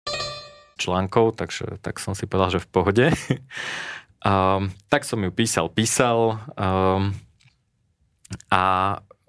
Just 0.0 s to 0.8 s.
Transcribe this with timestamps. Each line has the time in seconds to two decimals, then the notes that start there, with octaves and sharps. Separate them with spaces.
0.07 D5
0.13 D#5
0.20 D5